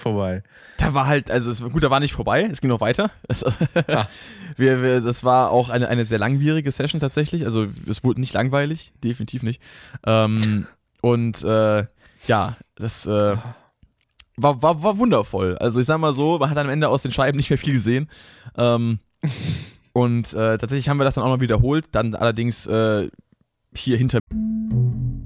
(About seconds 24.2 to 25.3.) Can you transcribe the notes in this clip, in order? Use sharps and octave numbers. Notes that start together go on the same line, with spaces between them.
A3
B2
D#1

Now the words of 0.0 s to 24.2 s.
vorbei. Da war halt, also es, gut, da war nicht vorbei, es ging noch weiter. Es, wir, wir, das war auch eine, eine sehr langwierige Session tatsächlich. Also es wurde nicht langweilig, definitiv nicht. Ähm, und äh, ja, das äh, war, war, war wundervoll. Also ich sag mal so, man hat am Ende aus den Scheiben nicht mehr viel gesehen. Ähm, und äh, tatsächlich haben wir das dann auch noch wiederholt, dann allerdings äh, hier hinter